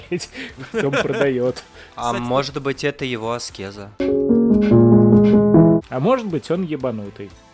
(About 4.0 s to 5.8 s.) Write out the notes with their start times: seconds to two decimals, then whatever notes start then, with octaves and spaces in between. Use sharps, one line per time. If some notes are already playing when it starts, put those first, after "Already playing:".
Already playing: C#4 F#4
4.08 G#4
4.29 A#3
4.50 G#3
4.71 A#2
4.92 G#3
5.12 G#3
5.33 G#3
5.54 E3